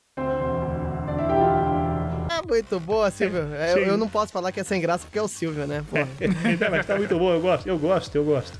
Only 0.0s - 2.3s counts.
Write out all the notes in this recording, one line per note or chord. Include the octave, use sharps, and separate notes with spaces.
D2 C4 C5
E1
D2
D2
D2 D4 D5
E4 E5
E1 G4 G5
F4 F5
D2
E1
F1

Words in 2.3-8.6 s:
muito boa, Silvio. É, Eu, eu não posso falar que é sem graça porque é o Silvio, né? Então, mas tá muito bom, eu gosto, eu gosto, eu gosto.